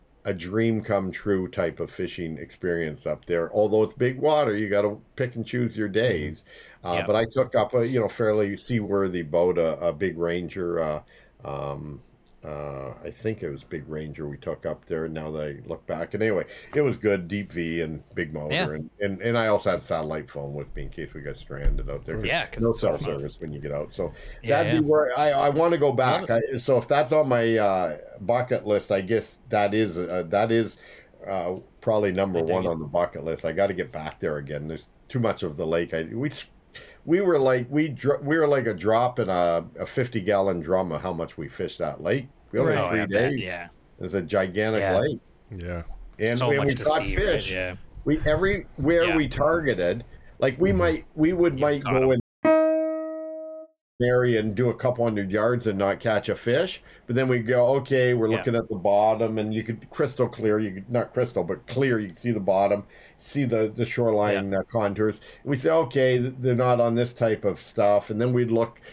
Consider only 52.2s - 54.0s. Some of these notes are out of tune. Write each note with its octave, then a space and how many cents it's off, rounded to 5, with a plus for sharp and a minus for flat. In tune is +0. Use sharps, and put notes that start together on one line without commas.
D#4 +30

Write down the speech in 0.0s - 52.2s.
a dream come true type of fishing experience up there. Although it's big water, you got to pick and choose your days. Uh, Yeah. But I took up a you know fairly seaworthy boat, a, a big Ranger. Uh, um, uh, I think it was Big Ranger we took up there. Now that I look back, and anyway, it was good, deep V and big motor, Yeah. and, and and I also had satellite phone with me in case we got stranded out there. Yeah, no so cell fun. service when you get out. So Yeah, that'd yeah. be where I, I want to go back. I, so if that's on my uh, bucket list, I guess that is uh, that is uh, probably number one it. on the bucket list. I got to get back there again. There's too much of the lake. I we we were like we dr- we were like a drop in a, a 50 gallon drum of how much we fished that lake. We only Right. had Oh, three I bet, days. Yeah. was a gigantic Yeah. lake, Yeah. and, so and much we to caught see. fish. Right? Yeah. We everywhere Yeah. we targeted, like we might we would You might go go 'em.